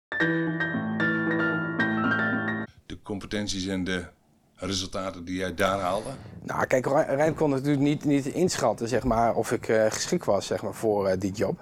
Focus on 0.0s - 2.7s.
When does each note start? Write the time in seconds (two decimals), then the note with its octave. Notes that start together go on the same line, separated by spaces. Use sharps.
0.12 A6
0.20 E3 G6 A#6
0.47 E3
0.60 G6 A#6
0.74 A2
1.00 E3 F6 A6
1.27 E3 A#6
1.39 F6 A6
1.53 E3
1.79 A2 G6 A#6
1.97 E6
2.04 A2 F6
2.11 G6
2.19 F6 A6
2.33 A2
2.48 A#6